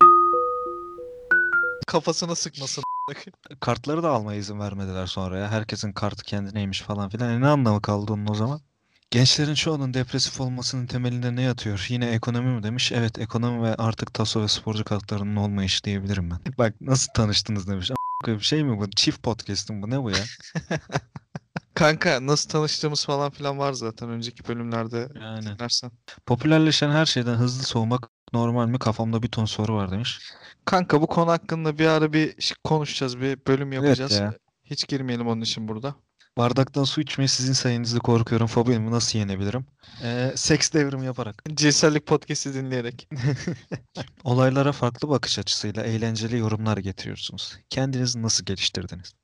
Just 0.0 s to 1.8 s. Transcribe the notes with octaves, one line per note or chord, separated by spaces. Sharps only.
F4 D#6
B4
F4
B4
F4 F#6
F6
B4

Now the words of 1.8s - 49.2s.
Kafasına sıkmasın. Kartları da almaya izin vermediler sonra ya. Herkesin kartı kendineymiş falan filan. E ne anlamı kaldı onun o zaman? Gençlerin çoğunun depresif olmasının temelinde ne yatıyor? Yine ekonomi mi demiş? Evet ekonomi ve artık taso ve sporcu kartlarının olmayışı diyebilirim ben. Bak nasıl tanıştınız demiş. Bir şey mi bu? Çift podcast'ım bu ne bu ya? Kanka nasıl tanıştığımız falan filan var zaten önceki bölümlerde Yani. dinlersen. Popülerleşen her şeyden hızlı soğumak normal mi? Kafamda bir ton soru var demiş. Kanka bu konu hakkında bir ara bir konuşacağız, bir bölüm yapacağız. ya. Hiç girmeyelim onun için burada. Bardaktan su içmeye sizin sayenizde korkuyorum. Fobimi nasıl yenebilirim? Ee, seks devrim yaparak. Cinsellik podcast'i dinleyerek. Olaylara farklı bakış açısıyla eğlenceli yorumlar getiriyorsunuz. Kendinizi nasıl geliştirdiniz?